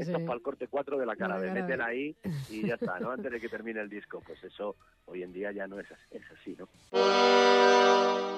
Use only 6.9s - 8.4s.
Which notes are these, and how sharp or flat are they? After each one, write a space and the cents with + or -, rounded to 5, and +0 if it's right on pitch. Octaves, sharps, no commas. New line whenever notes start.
G3 +0 B3 -25 D#4 -5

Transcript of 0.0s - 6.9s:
es para el corte 4 de la cara B, la cara B. ahí y ya está, ¿no? Antes de que termine el disco. Pues eso hoy en día ya no es así, es así ¿no?